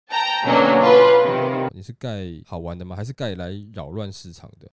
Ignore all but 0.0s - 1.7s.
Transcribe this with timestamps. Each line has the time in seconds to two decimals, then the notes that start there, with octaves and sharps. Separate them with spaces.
0.12 G5 A5 A#5
0.44 B2 D3 F#3 A#3 C#4 D4
0.82 F4 B4
1.22 C3 D#3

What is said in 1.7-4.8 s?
你是盖好玩的吗？还是盖来扰乱市场的？